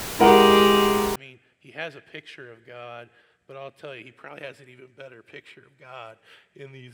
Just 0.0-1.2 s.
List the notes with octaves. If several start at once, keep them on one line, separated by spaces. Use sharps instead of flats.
G#3 E4 G4 A#4 F#5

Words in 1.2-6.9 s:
mean, he has a picture of God, but I'll tell you, he probably has an even better picture of God in these